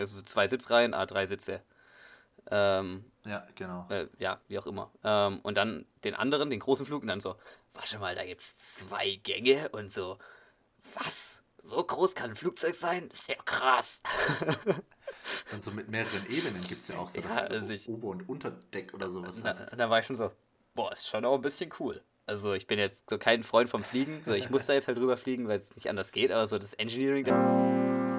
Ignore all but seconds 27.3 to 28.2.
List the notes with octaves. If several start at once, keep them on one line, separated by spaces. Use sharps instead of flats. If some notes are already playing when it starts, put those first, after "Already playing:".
Already playing: A#2 G3 C4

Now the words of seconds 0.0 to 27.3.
Äh, also so zwei Sitzreihen, A3 Sitze. Ähm, ja, genau. Äh, ja, wie auch immer. Ähm, und dann den anderen, den großen Flug, und dann so, warte mal, da gibt es zwei Gänge und so, was? So groß kann ein Flugzeug sein? Ist ja krass. und so mit mehreren Ebenen gibt es ja auch so, ja, also so Ober- und Unterdeck oder sowas da, da war ich schon so, boah, ist schon auch ein bisschen cool. Also ich bin jetzt so kein Freund vom Fliegen, so ich muss da jetzt halt drüber fliegen, weil es nicht anders geht, aber so das Engineering ja.